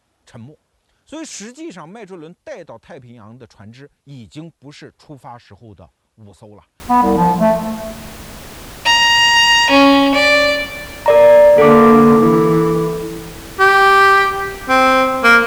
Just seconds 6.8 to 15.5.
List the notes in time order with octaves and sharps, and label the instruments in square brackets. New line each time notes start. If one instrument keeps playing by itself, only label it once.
[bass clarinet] B3
C2
F3
A3
[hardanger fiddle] A#5
C#4
D5
[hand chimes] A#4 D5 A#5
[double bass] D3 A#3 [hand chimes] A4 D6
[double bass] E3
[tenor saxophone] G4
C4
A#3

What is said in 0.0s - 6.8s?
沉没。所以实际上，麦哲伦带到太平洋的船只已经不是出发时候的五艘了。